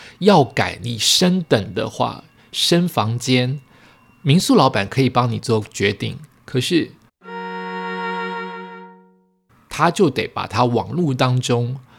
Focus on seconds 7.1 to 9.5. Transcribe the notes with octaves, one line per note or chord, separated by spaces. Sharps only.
F#3 A#4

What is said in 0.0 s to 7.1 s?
要改你升等的话，升房间，民宿老板可以帮你做决定，可是